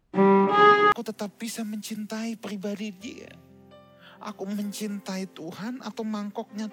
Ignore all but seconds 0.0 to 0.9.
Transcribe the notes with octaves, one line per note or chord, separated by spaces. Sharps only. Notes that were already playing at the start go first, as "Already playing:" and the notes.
G3
G#4